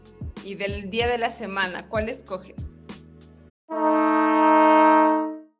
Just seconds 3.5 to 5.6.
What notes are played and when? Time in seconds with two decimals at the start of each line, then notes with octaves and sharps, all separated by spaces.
3.71 A3 D#4